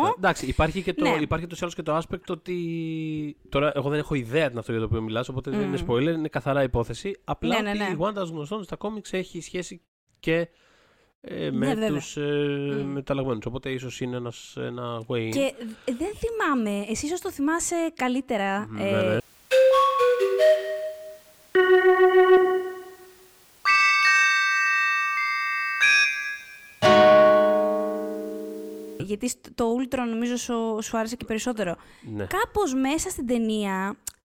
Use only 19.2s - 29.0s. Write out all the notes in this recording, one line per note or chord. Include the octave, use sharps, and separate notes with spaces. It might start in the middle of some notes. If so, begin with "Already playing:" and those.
C5
C#6
B4
G4
D#5
F#4
D6 G6 B6 C#7 E7
G6 A#6 E7
C7
G6 G#6 D7 D#7
G#3 A3 D#4 F#4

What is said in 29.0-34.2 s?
γιατί σ- το Ultron νομίζω σου, σου άρεσε και περισσότερο. Ναι. Κάπως μέσα στην ταινία,